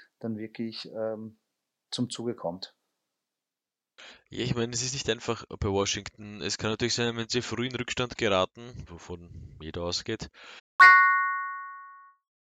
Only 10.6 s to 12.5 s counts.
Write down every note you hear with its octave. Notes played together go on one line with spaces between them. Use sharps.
C#6 F#6 A#6 C7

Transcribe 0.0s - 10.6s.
dann wirklich ähm, zum Zuge kommt. Ja, ich meine, es ist nicht einfach bei Washington. Es kann natürlich sein, wenn sie früh in Rückstand geraten, wovon jeder ausgeht,